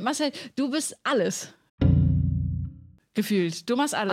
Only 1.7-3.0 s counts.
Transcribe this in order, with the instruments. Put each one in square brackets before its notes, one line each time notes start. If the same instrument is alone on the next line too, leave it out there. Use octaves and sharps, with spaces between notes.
[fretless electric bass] B1 F2 D3